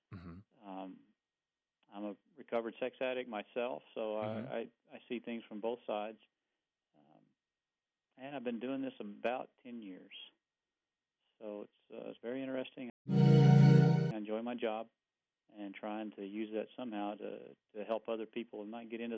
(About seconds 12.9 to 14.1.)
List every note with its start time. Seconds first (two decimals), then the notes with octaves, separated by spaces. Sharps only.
13.05 C#3 E3 G3 A#4 F#5 F#6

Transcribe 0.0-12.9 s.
Mm-hmm. Um, I'm a recovered sex addict myself, so mm-hmm. I, I I see things from both sides. Um, and I've been doing this about ten years. So it's uh, it's very interesting.